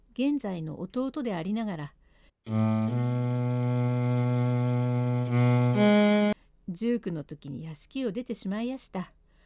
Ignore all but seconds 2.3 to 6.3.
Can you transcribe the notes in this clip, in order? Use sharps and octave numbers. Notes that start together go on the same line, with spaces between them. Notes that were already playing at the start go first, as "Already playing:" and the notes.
A2
B2
B2
G#3